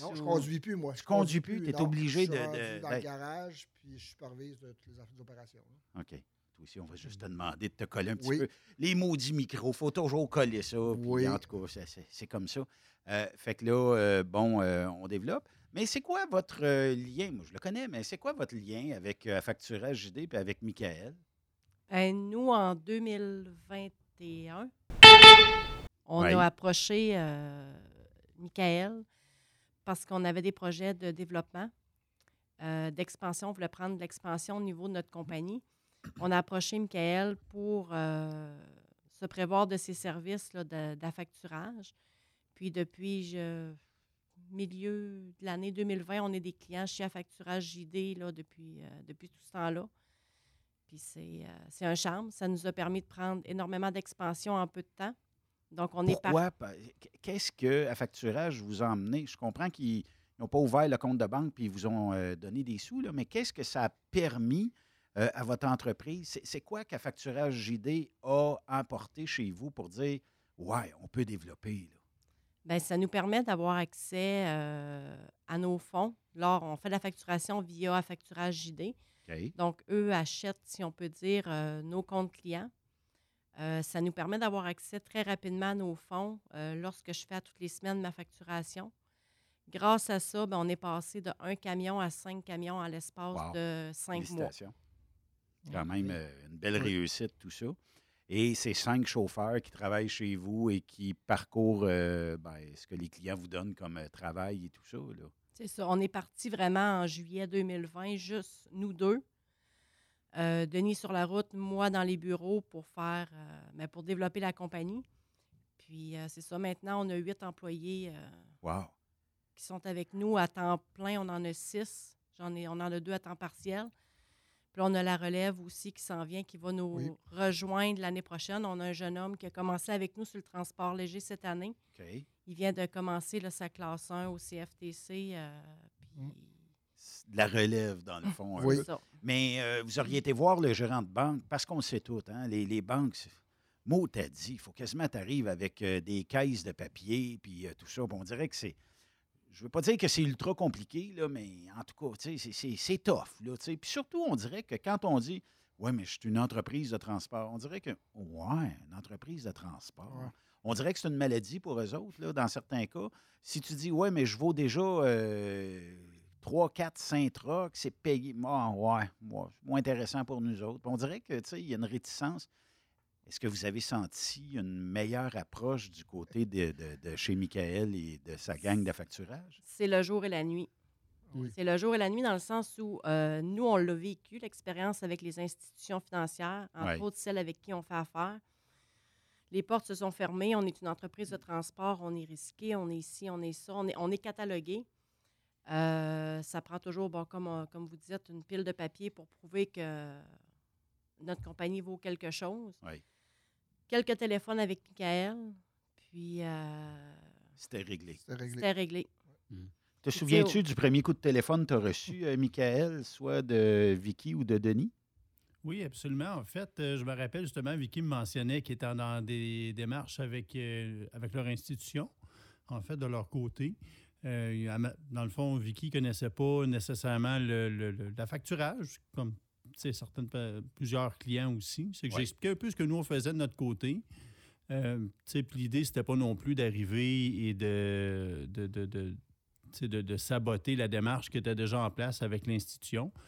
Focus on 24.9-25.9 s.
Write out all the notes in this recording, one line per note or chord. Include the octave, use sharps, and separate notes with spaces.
A4
A4